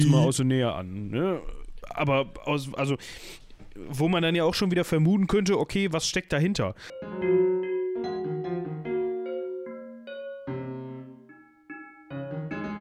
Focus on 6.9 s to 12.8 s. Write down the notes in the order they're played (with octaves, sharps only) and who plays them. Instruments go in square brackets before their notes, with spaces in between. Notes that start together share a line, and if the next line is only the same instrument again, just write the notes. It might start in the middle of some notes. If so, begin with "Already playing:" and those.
Already playing: [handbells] C5
[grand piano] G#3
F#3
[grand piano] F3 [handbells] F#4
[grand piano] F#3
[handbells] F#4
[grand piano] A#3
[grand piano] G#3 [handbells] F#5
[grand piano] D#3
[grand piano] F3 [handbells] F#5
[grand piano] D#3
[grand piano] A#3 [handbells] F#4
[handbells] C5
A#3
C#5
[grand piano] C3 [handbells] A#3
[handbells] A#3
D#4
D#4
[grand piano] C#3 [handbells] C#5
[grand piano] D#3
[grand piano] G#3 [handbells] D#4
[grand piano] G#3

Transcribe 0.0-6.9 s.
wir uns mal aus so näher an. Ne? Aber aus, also wo man dann ja auch schon wieder vermuten könnte, okay, was steckt dahinter?